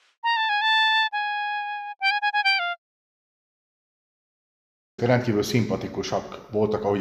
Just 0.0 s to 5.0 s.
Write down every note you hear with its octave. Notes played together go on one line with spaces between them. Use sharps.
A#5
A5
G#5
A5
G#5
G5
G#5
G#5
G#5
G5
F5